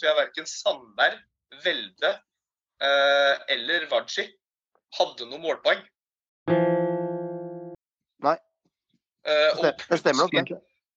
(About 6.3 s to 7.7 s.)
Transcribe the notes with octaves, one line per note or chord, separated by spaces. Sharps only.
E3 F3